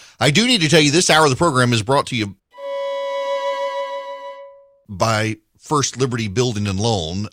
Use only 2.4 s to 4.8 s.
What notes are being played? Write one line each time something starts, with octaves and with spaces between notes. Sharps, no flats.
C#5 B5